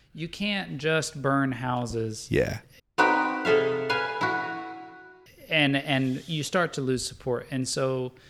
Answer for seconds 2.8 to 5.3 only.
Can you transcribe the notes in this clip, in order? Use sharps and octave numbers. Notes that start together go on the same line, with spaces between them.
B3 C4 D#4 F#4 B4 G5
C3 G#4 A4 E5 F5
B4 F5 G#5
E4 F#4